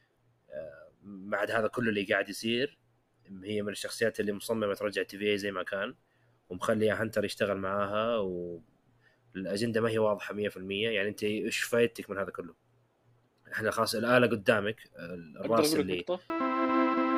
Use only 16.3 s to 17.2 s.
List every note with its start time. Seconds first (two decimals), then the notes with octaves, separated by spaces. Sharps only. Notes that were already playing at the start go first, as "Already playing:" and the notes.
Already playing: E4
16.40 C4
16.69 E4
16.97 C4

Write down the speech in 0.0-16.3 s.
آه، بعد هذا كله اللي قاعد يصير هي من الشخصيات اللي مصممة ترجع TVA زي ما كان ومخليه Hunter يشتغل معاها والاجنده ما هي واضحة 100% يعني أنت إيش فايدتك من هذا كله؟ إحنا خلاص الآلة قدامك الراس اللي